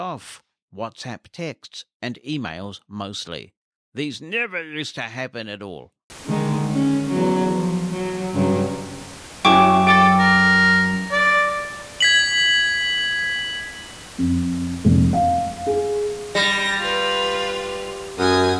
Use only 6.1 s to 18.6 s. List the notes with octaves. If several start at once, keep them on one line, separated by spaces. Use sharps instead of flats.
D3 D#3 G#3
C#4
E2 E3 F#3
F3
F#3
G2 C#3 F#3
F#2 E4 G#4 G5 C#6 D6
A4 G5 D6 A6
A#4
D5
G#6 B6 F#7
F2
F1
F5
G#4
G3 A#6
F4 B4
F#2 G#5 D#6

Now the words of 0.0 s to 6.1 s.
off. WhatsApp texts and emails mostly. These never used to happen at all.